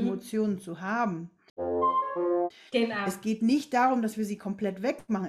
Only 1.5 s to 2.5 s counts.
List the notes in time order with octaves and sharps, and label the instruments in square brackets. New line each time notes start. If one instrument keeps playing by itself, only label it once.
[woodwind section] F2
C6
C#5
F3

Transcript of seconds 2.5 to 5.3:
Genau. Es geht nicht darum, dass wir sie komplett wegmachen.